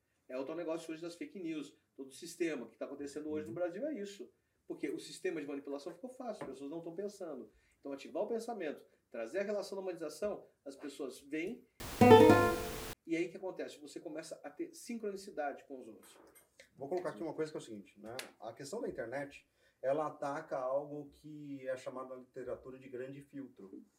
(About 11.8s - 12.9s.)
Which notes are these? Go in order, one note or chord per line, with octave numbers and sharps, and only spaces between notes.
B3
A4
D#4
F4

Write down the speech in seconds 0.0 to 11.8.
É o tal negócio hoje das fake news. Todo o sistema que está acontecendo hoje no Brasil é isso. Porque o sistema de manipulação ficou fácil, as pessoas não estão pensando. Então, ativar o pensamento, trazer a relação da humanização, as pessoas vêm